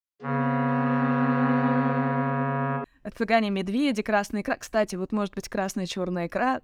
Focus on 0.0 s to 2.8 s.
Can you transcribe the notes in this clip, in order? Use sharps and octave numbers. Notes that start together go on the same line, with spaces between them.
C#3 B3 C4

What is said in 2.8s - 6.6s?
цыгане медведи, красная икра. Кстати, вот может быть красная черная икра?